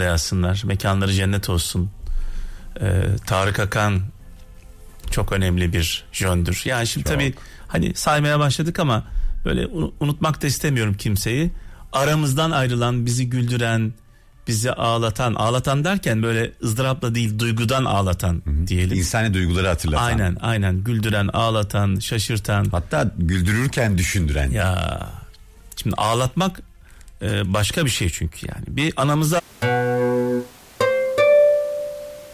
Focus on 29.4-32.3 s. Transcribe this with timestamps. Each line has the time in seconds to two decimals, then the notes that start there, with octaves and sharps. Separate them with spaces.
29.62 B2
30.81 C5
31.18 D5